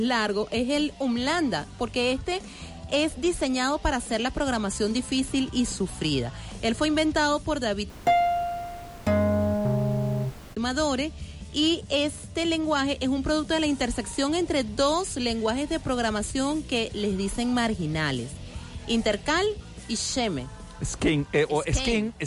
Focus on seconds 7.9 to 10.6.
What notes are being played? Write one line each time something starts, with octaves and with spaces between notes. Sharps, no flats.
F5
F#2 G#3
C3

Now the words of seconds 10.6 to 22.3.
Madore y este lenguaje es un producto de la intersección entre dos lenguajes de programación que les dicen marginales, Intercal y Sheme. Skin, eh, o Skin. skin,